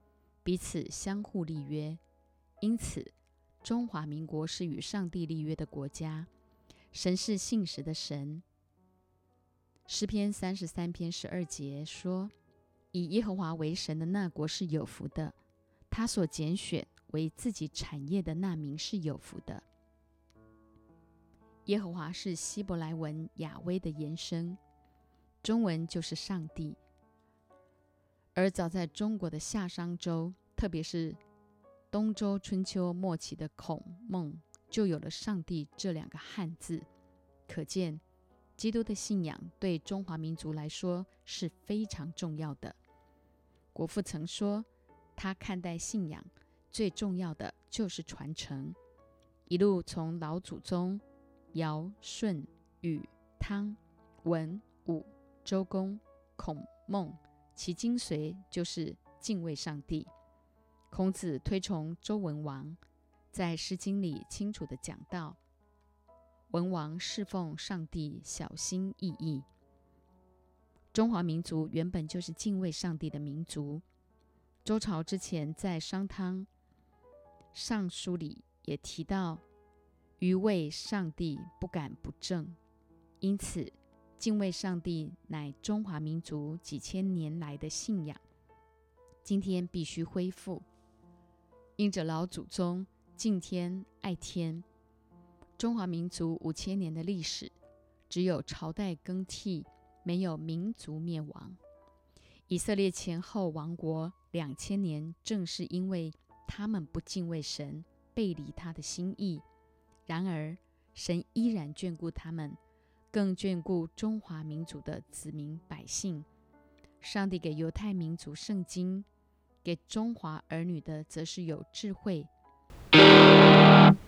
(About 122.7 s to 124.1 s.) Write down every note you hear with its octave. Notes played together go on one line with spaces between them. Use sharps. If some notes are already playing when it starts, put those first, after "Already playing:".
D#3 G3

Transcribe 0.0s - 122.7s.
彼此相互立约，因此中华民国是与上帝立约的国家。神是信实的神。诗篇三十三篇十二节说：“以耶和华为神的那国是有福的，他所拣选为自己产业的那民是有福的。”耶和华是希伯来文亚威的延伸。中文就是上帝，而早在中国的夏商周，特别是东周春秋末期的孔孟，就有了“上帝”这两个汉字。可见，基督的信仰对中华民族来说是非常重要的。国父曾说，他看待信仰最重要的就是传承，一路从老祖宗尧、舜、禹、汤、文、武。周公、孔孟，其精髓就是敬畏上帝。孔子推崇周文王，在《诗经》里清楚地讲到，文王侍奉上帝，小心翼翼。中华民族原本就是敬畏上帝的民族。周朝之前在商汤尚书里也提到，愚畏上帝，不敢不正，因此。敬畏上帝乃中华民族几千年来的信仰，今天必须恢复。因着老祖宗敬天爱天，中华民族五千年的历史，只有朝代更替，没有民族灭亡。以色列前后亡国两千年，正是因为他们不敬畏神，背离他的心意。然而，神依然眷顾他们。更眷顾中华民族的子民百姓。上帝给犹太民族圣经，给中华儿女的则是有智慧。